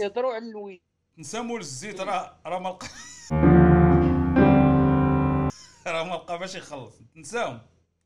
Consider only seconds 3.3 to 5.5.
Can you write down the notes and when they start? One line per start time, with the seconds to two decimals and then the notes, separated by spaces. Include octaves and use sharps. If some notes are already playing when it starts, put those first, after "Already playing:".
Already playing: D#2
3.43 D3 F3
3.90 F2
4.36 D3 G3 C4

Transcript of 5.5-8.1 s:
راه ما لقى باش يخلص. نساهم.